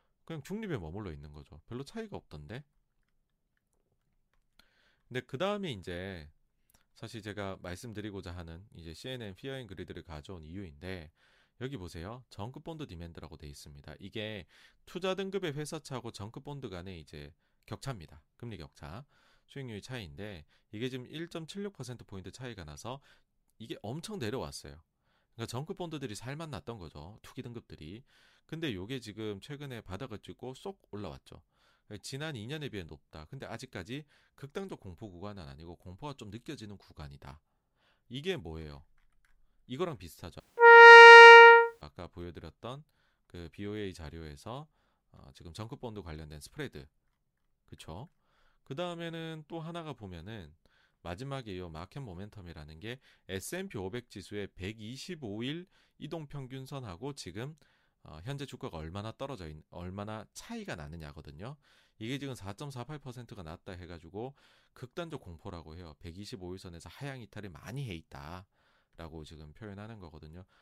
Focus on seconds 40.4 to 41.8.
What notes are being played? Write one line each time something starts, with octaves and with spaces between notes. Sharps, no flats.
A#4